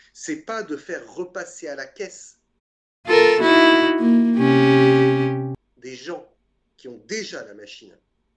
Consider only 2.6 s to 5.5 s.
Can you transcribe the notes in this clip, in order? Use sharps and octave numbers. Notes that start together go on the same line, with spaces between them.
F4 A4 A#4
D#4 E4 F#4
A#3
C3 C#4 G4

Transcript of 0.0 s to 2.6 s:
C'est pas de faire repasser à la caisse